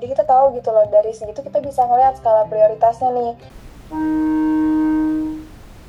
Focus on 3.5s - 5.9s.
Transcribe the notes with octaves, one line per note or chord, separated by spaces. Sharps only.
D#3 D#4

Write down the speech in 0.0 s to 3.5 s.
Jadi kita tahu gitu loh dari segitu kita bisa ngeliat skala prioritasnya nih.